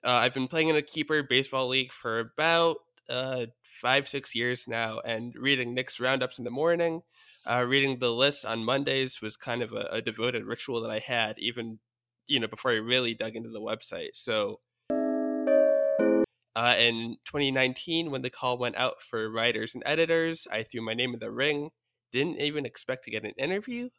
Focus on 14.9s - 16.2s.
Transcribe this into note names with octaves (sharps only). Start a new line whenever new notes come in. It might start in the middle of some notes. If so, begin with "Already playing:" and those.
Already playing: C4 D#4 G#4 D5 E5
C#5 D#5
A3 C4 E4 G#4 C5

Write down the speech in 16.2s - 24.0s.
uh, in 2019, when the call went out for writers and editors, I threw my name in the ring. Didn't even expect to get an interview.